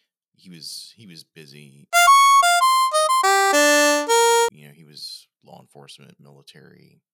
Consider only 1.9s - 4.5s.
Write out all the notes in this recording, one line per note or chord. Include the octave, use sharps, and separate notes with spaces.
F5
C#6
F5
C6
D#5
C6
G4
D4
A#4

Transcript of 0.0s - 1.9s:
he was he was busy.